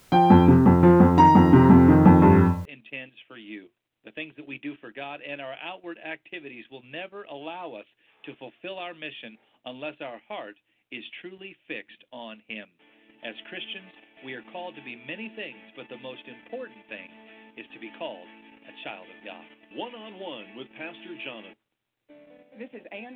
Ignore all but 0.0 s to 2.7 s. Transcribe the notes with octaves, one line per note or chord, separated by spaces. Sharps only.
F3 G5
F2
C3
F2
F3
F2
D#3 A#5
F2
C3
F2
D#3
F2
G2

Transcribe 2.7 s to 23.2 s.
intends for you. The things that we do for God and our outward activities will never allow us to fulfill our mission unless our heart is truly fixed on Him. As Christians, we are called to be many things, but the most important thing is to be called a child of God. One on one with Pastor Jonathan. This is Anne